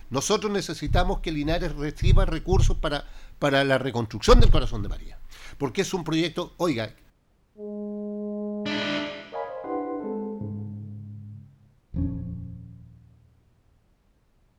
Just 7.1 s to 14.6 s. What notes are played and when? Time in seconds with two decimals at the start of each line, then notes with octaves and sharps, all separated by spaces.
7.58 G#3
8.66 D4 E4
9.32 A#4 C#5 D#5 F5 G#5 B5
9.48 C5
9.64 D4 E4 G4 B4 F#5 C6
10.00 G#3 C4 A4
10.41 G#2 C#3
11.94 D#1 F2 C#4